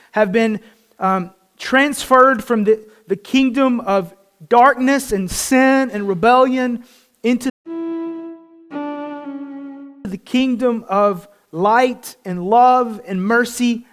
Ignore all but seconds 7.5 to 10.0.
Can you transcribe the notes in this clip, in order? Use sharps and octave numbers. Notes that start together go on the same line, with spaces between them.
E4
D4
C#4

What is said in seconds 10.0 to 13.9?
the kingdom of light and love and mercy